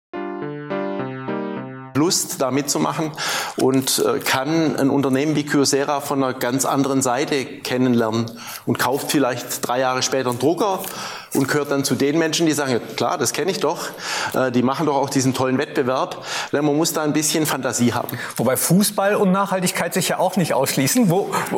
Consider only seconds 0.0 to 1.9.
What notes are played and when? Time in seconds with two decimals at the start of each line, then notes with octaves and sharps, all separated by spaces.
0.13 G3 D4 F4
0.42 D3
0.70 G3 D4 F4
0.99 C3
1.28 G3 A#3 D#4
1.56 C3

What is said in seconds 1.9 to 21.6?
Lust, da mitzumachen und äh, kann ein Unternehmen wie Kyocera von einer ganz anderen Seite kennenlernen und kauft vielleicht drei Jahre später einen Drucker und gehört dann zu den Menschen, die sagen, ja, klar, das kenne ich doch, äh, die machen doch auch diesen tollen Wettbewerb. Man muss da ein bisschen Fantasie haben. Wobei Fußball und Nachhaltigkeit sich ja auch nicht ausschließen, wo,